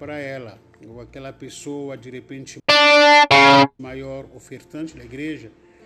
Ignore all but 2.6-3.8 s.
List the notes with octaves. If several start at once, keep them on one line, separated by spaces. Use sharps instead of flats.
D4
C#3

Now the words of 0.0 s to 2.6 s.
para ela. Ou aquela pessoa de repente